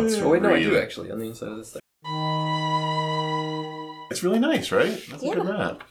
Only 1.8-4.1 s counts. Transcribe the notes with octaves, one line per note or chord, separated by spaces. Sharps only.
D#3 B5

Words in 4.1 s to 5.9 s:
It's really nice, right? That's a good map.